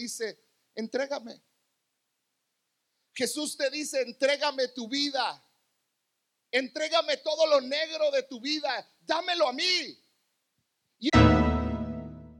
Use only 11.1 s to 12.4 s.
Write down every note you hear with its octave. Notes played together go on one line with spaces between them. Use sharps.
D#2 A2 B3 D#4 E5 B6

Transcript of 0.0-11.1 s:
dice, entrégame. Jesús te dice, entrégame tu vida. Entrégame todo lo negro de tu vida. Dámelo a mí. Y